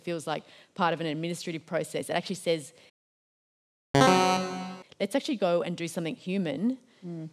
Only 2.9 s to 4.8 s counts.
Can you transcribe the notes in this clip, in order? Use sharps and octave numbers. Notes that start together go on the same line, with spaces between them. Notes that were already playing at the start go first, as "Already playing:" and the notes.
C#3
C4
F#3